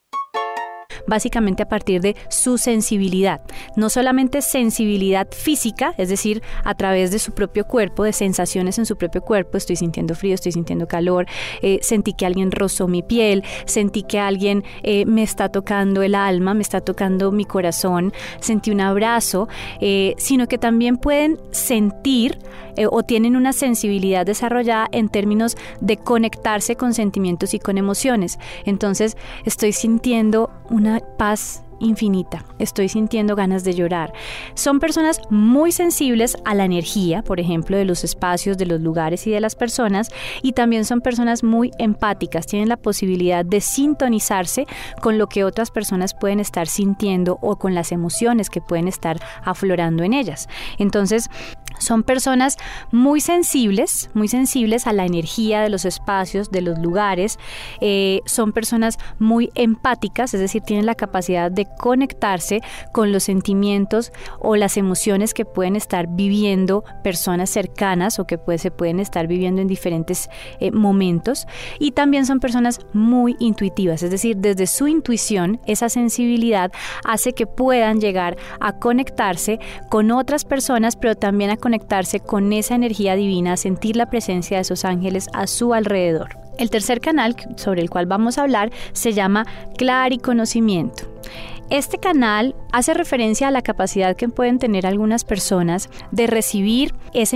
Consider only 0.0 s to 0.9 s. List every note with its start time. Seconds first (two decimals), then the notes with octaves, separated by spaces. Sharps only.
0.13 C#6
0.34 F4 A4 C#5 C#6
0.57 A#5